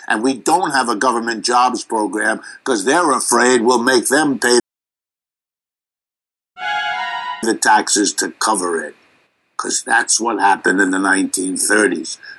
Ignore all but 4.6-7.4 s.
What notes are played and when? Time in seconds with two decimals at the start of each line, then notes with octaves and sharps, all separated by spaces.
6.59 F5 F#5 G#5
6.96 A#5 B5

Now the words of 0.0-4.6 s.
And we don't have a government jobs program because they're afraid we'll make them pay